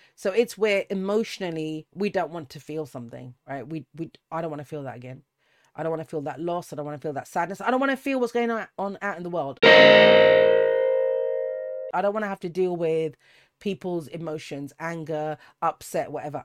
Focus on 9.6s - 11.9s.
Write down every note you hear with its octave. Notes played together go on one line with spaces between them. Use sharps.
A#4 C5 D#5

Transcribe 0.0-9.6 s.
So it's where emotionally we don't want to feel something right? We we i don't want to feel that again I don't want to feel that loss. I don't want to feel that sadness. I don't want to feel what's going on, out in the world.